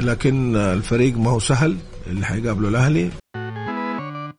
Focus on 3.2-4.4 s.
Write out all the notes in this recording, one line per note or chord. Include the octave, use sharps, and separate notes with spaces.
A2 F#4
G#4
G#3 B3 E4
B4
D3 C#5
D5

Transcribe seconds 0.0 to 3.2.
لكن آه الفريق ما هو سهل اللي حيقابله الأهلي.